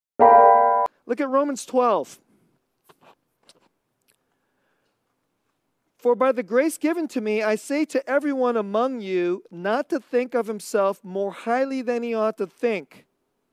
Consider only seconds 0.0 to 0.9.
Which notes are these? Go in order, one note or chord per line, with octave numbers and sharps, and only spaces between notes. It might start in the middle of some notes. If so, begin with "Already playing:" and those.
A#4 D5 F5 G5 A#5 B5